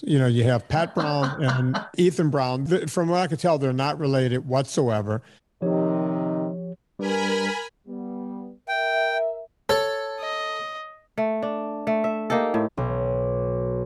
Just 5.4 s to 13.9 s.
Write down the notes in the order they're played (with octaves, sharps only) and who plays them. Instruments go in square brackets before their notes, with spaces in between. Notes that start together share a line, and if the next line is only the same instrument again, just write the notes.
[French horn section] C3 D#3 D#4 [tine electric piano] F3 G4 C#5
[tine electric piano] G3 D4 B4 [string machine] A#4 G#5 B5
[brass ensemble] G3 B3
[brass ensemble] A#4 E5 [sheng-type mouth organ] G5
[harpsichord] A4 [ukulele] C#5
[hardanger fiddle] D#5
[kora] A3
D4
A3
E5
A#3 D#4 G4 A4
A2
[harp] B1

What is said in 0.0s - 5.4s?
You know, you have Pat Brown and Ethan Brown. From what I could tell, they're not related whatsoever,